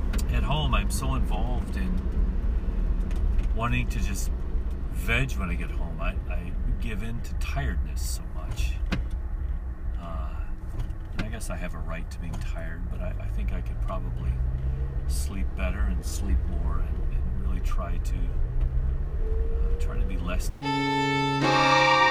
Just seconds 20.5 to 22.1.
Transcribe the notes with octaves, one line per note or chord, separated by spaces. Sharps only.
C#3 A4
C#4 D#4 F#4 C5 A#5 D6